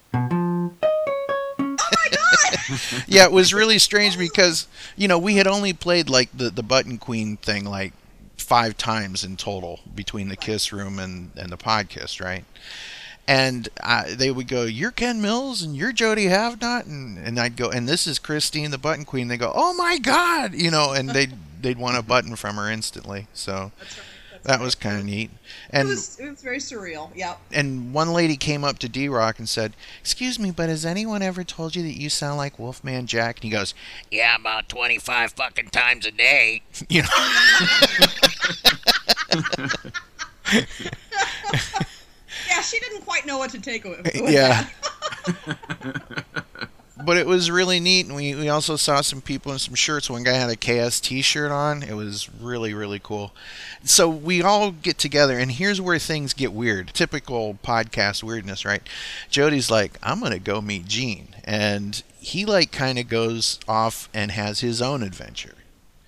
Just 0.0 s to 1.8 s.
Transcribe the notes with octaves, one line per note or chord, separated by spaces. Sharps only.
B2
F3
D#5
C#5
C#5
C#4